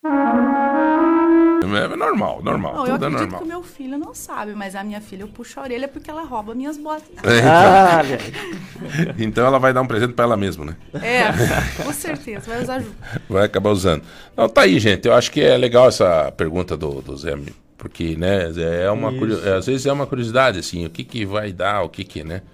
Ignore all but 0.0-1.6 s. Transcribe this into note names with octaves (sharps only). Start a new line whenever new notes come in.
D#4
C#4
A#3
B3
C#4
D#4
E4
E4